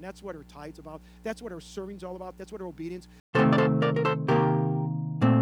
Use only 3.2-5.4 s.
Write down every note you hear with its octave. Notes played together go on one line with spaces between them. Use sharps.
C3 D#3 A3 C4 A4 C5
D5
A4 C5
A#4 D5
A#4
A4 C5
C3 D#3 A#3 G4 A#4
A#2 A3 C4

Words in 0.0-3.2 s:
And that's what our tithe's about. That's what our serving's all about. That's what our obedience.